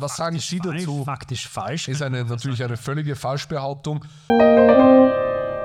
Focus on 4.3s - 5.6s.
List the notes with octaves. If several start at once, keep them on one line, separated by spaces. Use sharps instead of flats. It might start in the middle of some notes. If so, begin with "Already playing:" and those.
Already playing: A#3 G5
D#5
C5
D5
C4 C5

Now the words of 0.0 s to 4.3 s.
Was faktisch sagen Sie dazu? Faktisch falsch. Ist eine, natürlich eine völlige Falschbehauptung.